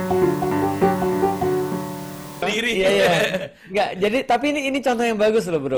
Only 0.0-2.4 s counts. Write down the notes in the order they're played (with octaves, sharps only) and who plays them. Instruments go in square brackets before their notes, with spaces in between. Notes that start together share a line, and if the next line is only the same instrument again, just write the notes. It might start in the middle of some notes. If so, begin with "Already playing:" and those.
Already playing: [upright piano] G2 F#3
[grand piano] F#4
[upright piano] D3 [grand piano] F4
[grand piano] F#4
[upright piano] G2
[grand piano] G4
[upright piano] F#3 [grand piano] G4
[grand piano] F#4
[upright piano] G2
[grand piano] G4
[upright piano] D3 [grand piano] F#4
[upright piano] F#3